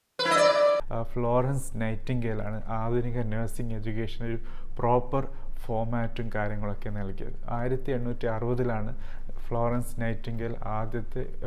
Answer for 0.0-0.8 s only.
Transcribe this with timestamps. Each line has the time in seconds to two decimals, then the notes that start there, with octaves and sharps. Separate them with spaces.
0.19 B4
0.25 E4
0.31 D#5
0.37 D5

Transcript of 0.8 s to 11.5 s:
ഫ്ലോറൻസ് നൈറ്റിംഗേലാണ് ആധുനിക നഴ്സിംഗ് എഡ്യൂക്കേഷൻ ഒരു പ്രോപ്പർ ഫോമാറ്റും കാര്യങ്ങളൊക്കെ നൽകിയത്. ആയിരത്തി എണ്ണൂറ്റി അറുപതിലാണ് ഫ്ലോറൻസ് നൈറ്റിംഗേൽ ആദ്യത്തെ